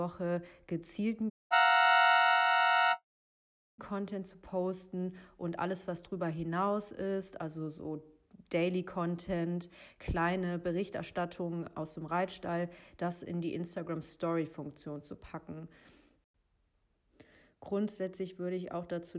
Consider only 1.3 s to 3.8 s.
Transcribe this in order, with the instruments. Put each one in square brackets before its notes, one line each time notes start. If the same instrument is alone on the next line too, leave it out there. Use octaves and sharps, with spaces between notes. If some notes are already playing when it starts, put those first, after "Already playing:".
[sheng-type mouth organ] F5 F#5 A#5 E6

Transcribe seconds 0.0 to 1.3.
Woche gezielten